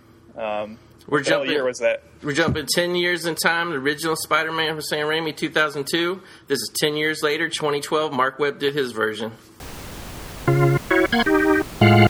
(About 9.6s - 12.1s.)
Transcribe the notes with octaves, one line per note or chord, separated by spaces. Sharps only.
C#3 F4
E4 F#4 C#5
A#3 F#5 C6 G#6
D#4 G4
A2 G#3 F4 F5 F#5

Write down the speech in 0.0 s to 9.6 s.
Um, We're what jumping. year was that? We're jumping 10 years in time. The original Spider Man from Sam Raimi, 2002. This is 10 years later, 2012. Mark Webb did his version.